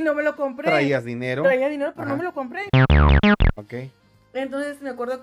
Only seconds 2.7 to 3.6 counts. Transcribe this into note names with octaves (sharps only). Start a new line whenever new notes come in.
C3
D2
C#2
G#3
E1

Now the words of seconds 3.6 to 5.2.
Ok. Entonces me acuerdo